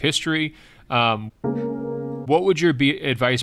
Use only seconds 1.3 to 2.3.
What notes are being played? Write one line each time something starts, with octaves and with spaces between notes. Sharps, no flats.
C#3 G#3 A#3 B3 A#4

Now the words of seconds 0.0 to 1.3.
history? Um,